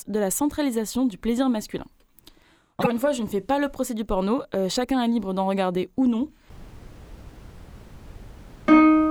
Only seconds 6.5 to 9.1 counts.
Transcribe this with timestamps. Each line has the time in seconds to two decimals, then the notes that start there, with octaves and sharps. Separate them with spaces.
8.68 D#4